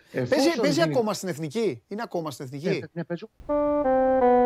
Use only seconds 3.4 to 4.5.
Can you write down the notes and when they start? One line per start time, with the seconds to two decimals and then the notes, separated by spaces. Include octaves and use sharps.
3.49 D4
3.84 C4
4.21 B3